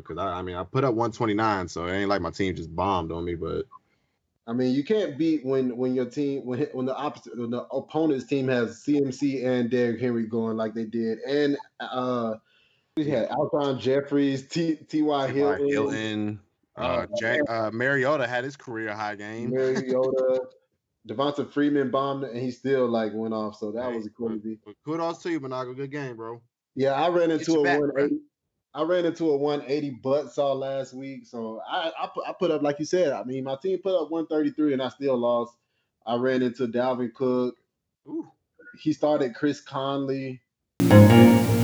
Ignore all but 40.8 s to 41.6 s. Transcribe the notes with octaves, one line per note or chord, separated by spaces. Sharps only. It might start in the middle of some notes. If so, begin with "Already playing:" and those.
Already playing: A#2 F3 C#4
G#2
A#2
A#2 A#3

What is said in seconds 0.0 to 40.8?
Because I, I mean, I put up one twenty nine, so it ain't like my team just bombed on me, but I mean, you can't beat when when your team when when the opposite when the opponent's team has CMC and Derrick Henry going like they did, and uh, we had Alshon Jeffries, T T.Y. Hilton, Hilton uh, Jack, uh, Mariota had his career high game. Mariota, Devonta Freeman bombed and he still like went off, so that hey, was crazy. Kudos to you, Monago. Good game, bro. Yeah, I ran into a 180. I ran into a 180 butt saw last week, so I, I put, I put up like you said. I mean, my team put up 133, and I still lost. I ran into Dalvin Cook. Ooh. He started Chris Conley,